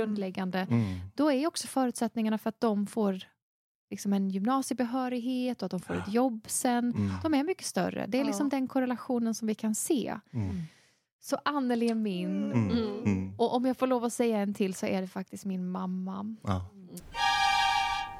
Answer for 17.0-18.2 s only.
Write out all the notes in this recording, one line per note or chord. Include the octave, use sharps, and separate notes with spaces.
G5 G#5 A#5 D6 G6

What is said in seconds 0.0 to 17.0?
grundläggande Mm. då är också förutsättningarna för att de får liksom en gymnasiebehörighet och att de får ett jobb sen. Mm. De är mycket större. Det är Ja. liksom den korrelationen som vi kan se. Så Anneli är min. Mm. Mm. Mm. Och om jag får lov att säga en till så är det faktiskt min mamma. Ja.